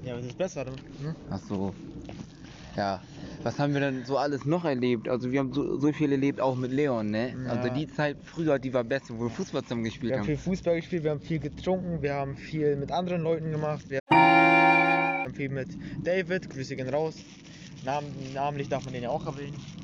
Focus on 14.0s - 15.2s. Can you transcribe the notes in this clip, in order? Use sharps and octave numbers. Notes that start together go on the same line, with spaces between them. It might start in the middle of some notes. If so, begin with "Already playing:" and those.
E3 C#4 F4 G5 A#5 D7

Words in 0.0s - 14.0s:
Ja, das ist besser. Ne? Ach so. Ja. Was haben wir denn so alles noch erlebt? Also wir haben so, so viel erlebt, auch mit Leon, ne? Ja. Also die Zeit früher, die war besser, wo wir Fußball zusammen gespielt Wir haben haben. viel Fußball gespielt, wir haben viel getrunken, wir haben viel mit anderen Leuten gemacht, wir